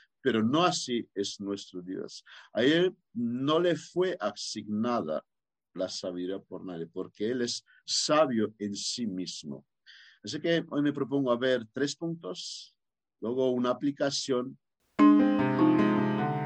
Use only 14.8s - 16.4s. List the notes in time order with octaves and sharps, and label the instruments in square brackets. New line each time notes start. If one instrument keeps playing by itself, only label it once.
[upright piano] G#3 [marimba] D4
[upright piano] C4
C3
[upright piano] F3 [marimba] D#4
[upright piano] G#3
C3
D3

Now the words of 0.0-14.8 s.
pero no así es nuestro Dios. A él no le fue asignada la sabiduría por nadie, porque Él es sabio en sí mismo. Así que hoy me propongo a ver tres puntos, luego una aplicación